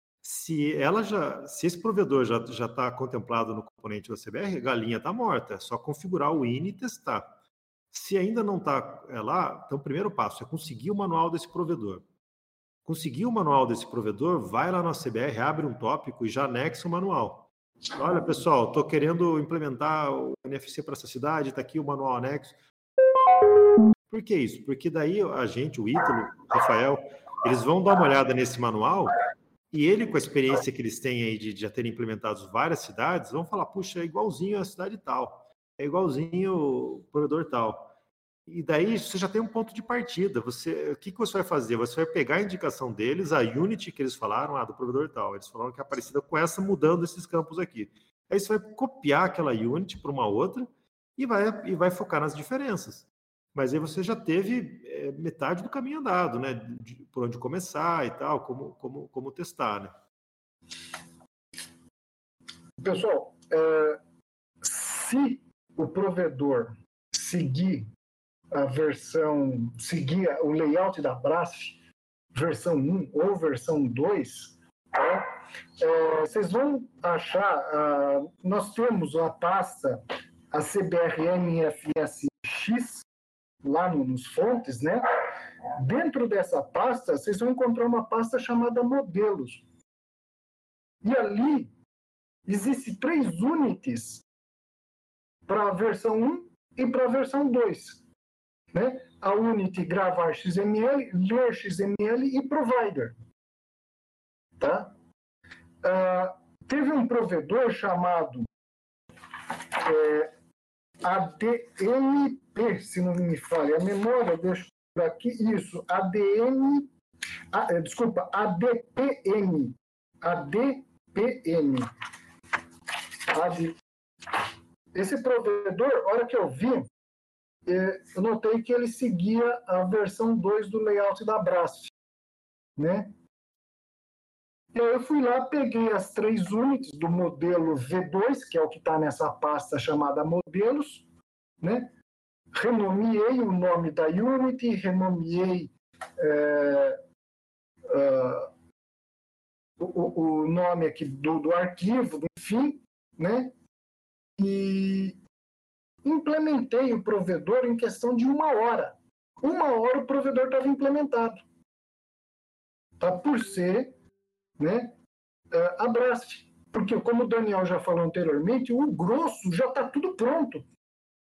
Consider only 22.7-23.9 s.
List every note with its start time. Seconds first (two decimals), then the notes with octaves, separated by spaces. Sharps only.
22.98 C5
23.15 C6
23.27 F#5
23.42 G#4
23.55 G#4
23.77 A3